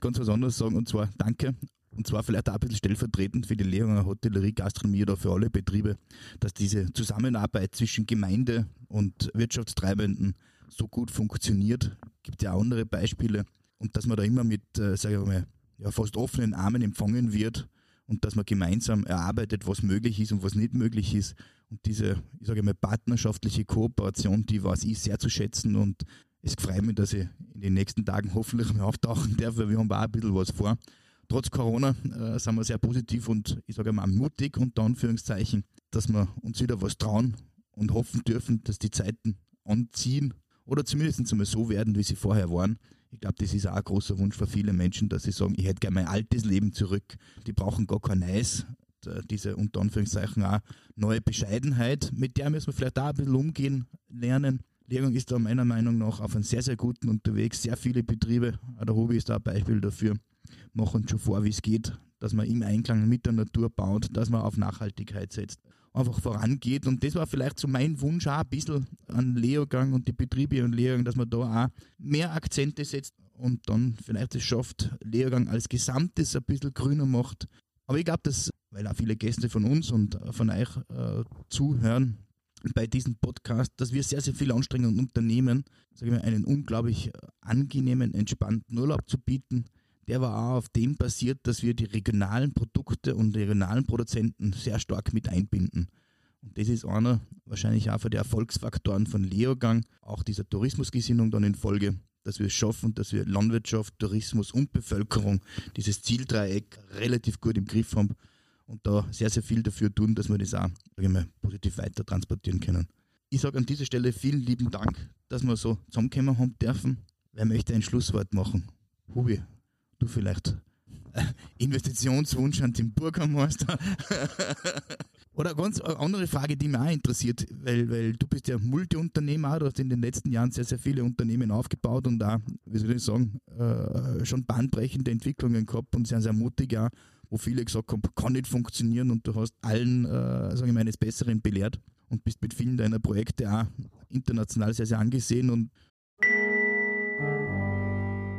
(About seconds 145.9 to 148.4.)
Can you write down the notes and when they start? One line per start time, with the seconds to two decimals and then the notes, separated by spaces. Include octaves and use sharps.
146.23 G#3 A#3 B6
147.19 D3 G#3
147.48 G1 G3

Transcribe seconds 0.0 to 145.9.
ganz was anderes sagen und zwar danke. Und zwar vielleicht auch ein bisschen stellvertretend für die Lehrung Hotellerie, Gastronomie oder für alle Betriebe, dass diese Zusammenarbeit zwischen Gemeinde und Wirtschaftstreibenden so gut funktioniert. Gibt ja auch andere Beispiele. Und dass man da immer mit, äh, sage ich mal, ja, fast offenen Armen empfangen wird und dass man gemeinsam erarbeitet, was möglich ist und was nicht möglich ist. Und diese, ich sage mal, partnerschaftliche Kooperation, die weiß ich sehr zu schätzen und es freut mich, dass ich in den nächsten Tagen hoffentlich mal auftauchen darf, weil wir haben auch ein bisschen was vor. Trotz Corona äh, sind wir sehr positiv und ich sage mal mutig unter Anführungszeichen, dass wir uns wieder was trauen und hoffen dürfen, dass die Zeiten anziehen oder zumindest einmal so werden, wie sie vorher waren. Ich glaube, das ist auch ein großer Wunsch für viele Menschen, dass sie sagen, ich hätte gerne mein altes Leben zurück. Die brauchen gar kein Neues. Diese unter Anführungszeichen auch neue Bescheidenheit, mit der müssen wir vielleicht auch ein bisschen umgehen lernen. Lehrgang ist da meiner Meinung nach auf einem sehr, sehr guten unterwegs. Sehr viele Betriebe, der Hobby ist da ein Beispiel dafür, machen schon vor, wie es geht, dass man im Einklang mit der Natur baut, dass man auf Nachhaltigkeit setzt, einfach vorangeht. Und das war vielleicht so mein Wunsch auch ein bisschen an Lehrgang und die Betriebe und Lehrgang, dass man da auch mehr Akzente setzt und dann vielleicht es schafft, Lehrgang als Gesamtes ein bisschen grüner macht. Aber ich glaube, dass, weil auch viele Gäste von uns und von euch äh, zuhören, bei diesem Podcast, dass wir sehr, sehr viel Anstrengungen unternehmen, sage ich mal, einen unglaublich angenehmen, entspannten Urlaub zu bieten. Der war auch auf dem basiert, dass wir die regionalen Produkte und die regionalen Produzenten sehr stark mit einbinden. Und das ist einer wahrscheinlich auch für die Erfolgsfaktoren von Leogang, auch dieser Tourismusgesinnung dann in Folge, dass wir es schaffen, dass wir Landwirtschaft, Tourismus und Bevölkerung dieses Zieldreieck relativ gut im Griff haben und da sehr, sehr viel dafür tun, dass wir das auch ich mal, positiv weiter transportieren können. Ich sage an dieser Stelle vielen lieben Dank, dass wir so zusammenkommen haben dürfen. Wer möchte ein Schlusswort machen? Hubi, du vielleicht. Äh, Investitionswunsch an den Bürgermeister. Oder eine ganz andere Frage, die mich auch interessiert, weil, weil du bist ja Multiunternehmer, du hast in den letzten Jahren sehr, sehr viele Unternehmen aufgebaut und da, wie soll ich sagen, äh, schon bahnbrechende Entwicklungen gehabt und sehr, sehr mutig auch wo viele gesagt haben, kann nicht funktionieren und du hast allen, äh, sage ich mal, eines Besseren belehrt und bist mit vielen deiner Projekte auch international sehr, sehr angesehen und